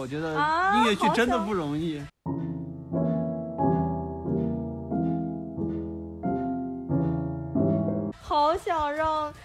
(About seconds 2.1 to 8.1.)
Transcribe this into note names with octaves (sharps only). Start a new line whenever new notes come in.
F2 C#3 E3 A#5
F2 E3 A#3 C#4 E4
E2 C3 E3 G3 C#4 G#5
E2 C#3 G3 A#3 E4
E3 G#3 C4 E4 F5
E2 E3 G#3
C3 F3 C4 F5
E2 C#3 E3
G#2 E3 G3 C#4 E5
C#5
C5